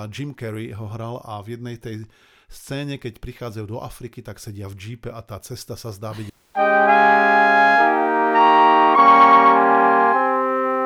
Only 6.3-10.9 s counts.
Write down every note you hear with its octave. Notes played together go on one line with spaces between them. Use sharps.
G#3 C#4 G4 D#5 G5
F5 G#5
A#3 D#4 G4
G5 A#5
A#5 C#6
G3 A#3 C#4 G4 A#5 C#6
G#5 C6
C4 G4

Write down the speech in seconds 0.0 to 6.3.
Jim Carrey ho hral a v jednej tej scéne, keď prichádzajú do Afriky, tak sedia v džípe a tá cesta sa zdá byť